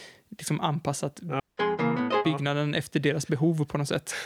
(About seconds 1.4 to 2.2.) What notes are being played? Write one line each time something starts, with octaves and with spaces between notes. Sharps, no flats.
F2 G#3 G#4 G#5 C6
C#3 E3 A#3
A2 B3
G#4 C5 D#5